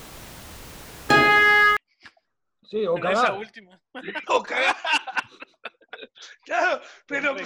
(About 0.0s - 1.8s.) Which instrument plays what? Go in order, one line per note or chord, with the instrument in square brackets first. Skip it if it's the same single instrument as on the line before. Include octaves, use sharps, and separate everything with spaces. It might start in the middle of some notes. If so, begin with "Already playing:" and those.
[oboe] G#4 [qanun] G#5